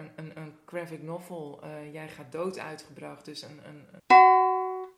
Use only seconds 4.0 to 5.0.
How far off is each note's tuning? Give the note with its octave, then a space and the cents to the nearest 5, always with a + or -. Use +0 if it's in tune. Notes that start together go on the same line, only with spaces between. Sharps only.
F#4 +15 B5 +45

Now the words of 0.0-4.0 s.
een, een, een graphic novel, uh, Jij gaat dood, uitgebracht. Dus een, een,